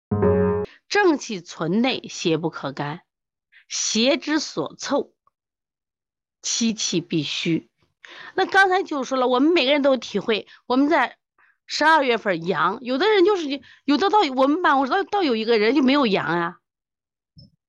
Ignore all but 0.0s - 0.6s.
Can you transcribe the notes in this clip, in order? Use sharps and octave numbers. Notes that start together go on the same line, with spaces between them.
G#2
F#2 G#4